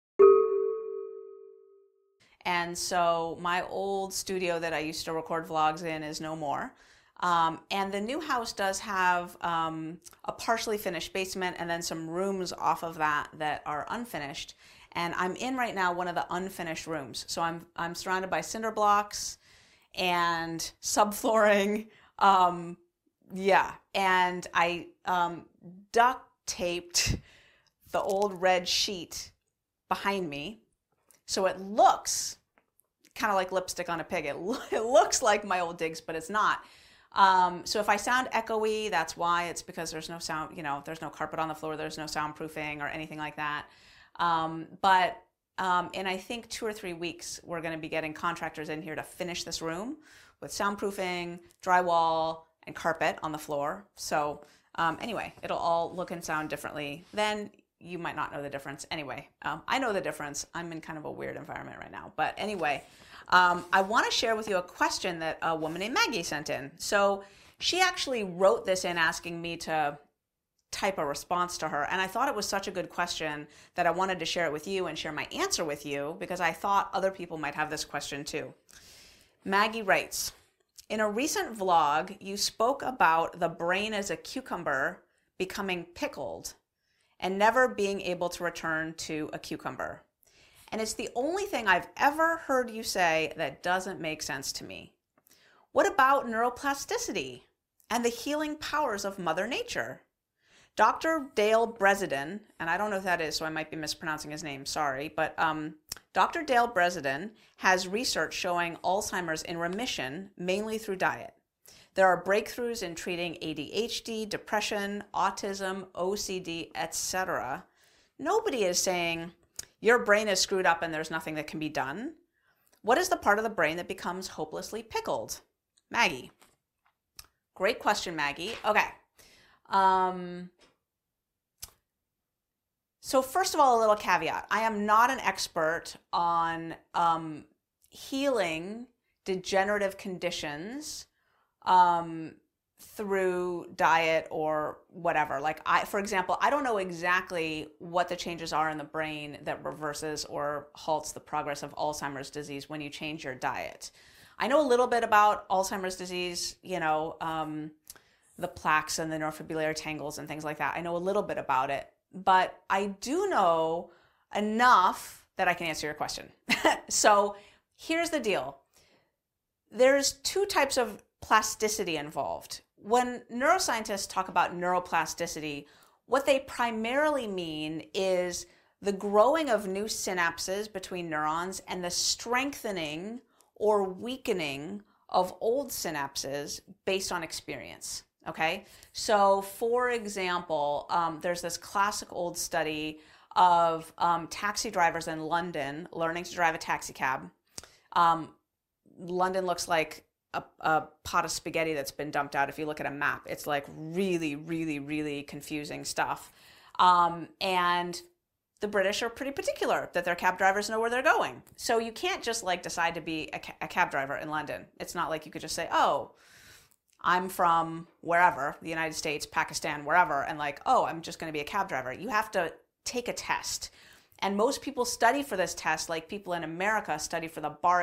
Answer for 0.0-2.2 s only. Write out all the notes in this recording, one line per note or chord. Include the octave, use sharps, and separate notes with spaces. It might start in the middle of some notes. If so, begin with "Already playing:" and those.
G4 A4